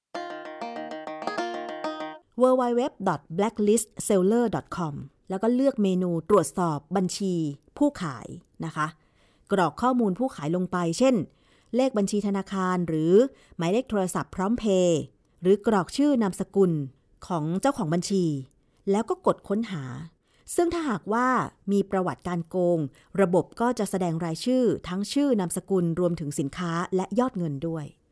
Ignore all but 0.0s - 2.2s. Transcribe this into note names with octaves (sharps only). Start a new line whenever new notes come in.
D#3 F4
D#3
D#3
A#3
D#3
D#3
D#3
A#3
G#4
A#3 F4
D#3
D#3
D#4
D#3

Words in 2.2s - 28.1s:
www.blacklistseller.com แล้วก็เลือกเมนูตรวจสอบบัญชีผู้ขายนะคะกรอกข้อมูลผู้ขายลงไป เช่นเลขบัญชีธนาคารหรือหมายเลขโทรศัพท์พร้อมเพย์หรือกรอกชื่อนามสกุลของเจ้าของบัญชีแล้วก็กดค้นหาซึ่งถ้าหากว่ามีประวัติการโกงระบบก็จะแสดงรายชื่อ ทั้งชื่อนามสกุลรวมถึงสินค้าและยอดเงินด้วย